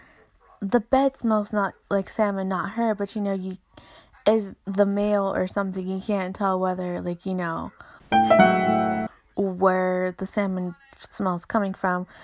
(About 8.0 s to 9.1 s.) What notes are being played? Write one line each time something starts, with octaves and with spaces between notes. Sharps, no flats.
A2 G5
E5
F#3 F#5
A2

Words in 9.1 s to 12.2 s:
where the salmon smells coming from.